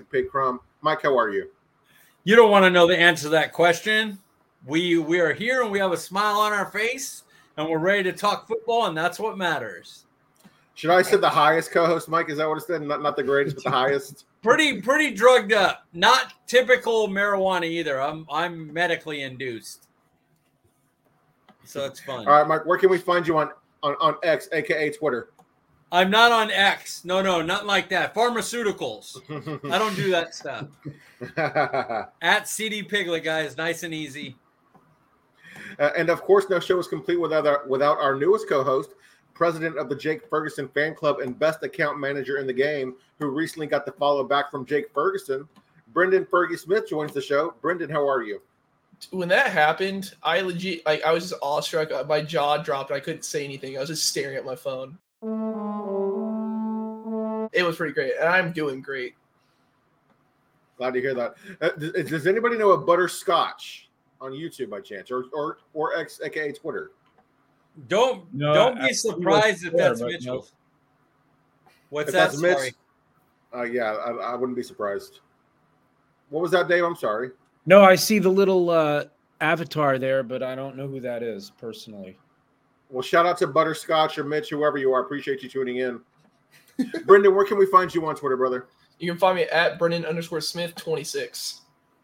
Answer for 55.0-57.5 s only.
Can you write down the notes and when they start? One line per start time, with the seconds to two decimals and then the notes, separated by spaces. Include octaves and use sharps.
55.23 A3
55.53 G#3
55.83 G3
56.13 A3
57.04 A3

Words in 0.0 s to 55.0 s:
Pig Crumb. Mike, how are you? You don't want to know the answer to that question. We we are here and we have a smile on our face and we're ready to talk football, and that's what matters. Should I say the highest co-host, Mike? Is that what it said? Not, not the greatest, but the highest. Pretty pretty drugged up. Not typical marijuana either. I'm I'm medically induced. So it's fun. All right, Mark, Where can we find you on on, on X, aka Twitter? I'm not on X. No, no, nothing like that. Pharmaceuticals. I don't do that stuff. At CD Piglet, guys, nice and easy. Uh, and of course, no show is complete without our, without our newest co-host, president of the Jake Ferguson fan club and best account manager in the game, who recently got the follow back from Jake Ferguson. Brendan Fergie Smith joins the show. Brendan, how are you? When that happened, I legit like I was just awestruck. Uh, My jaw dropped. I couldn't say anything. I was just staring at my phone.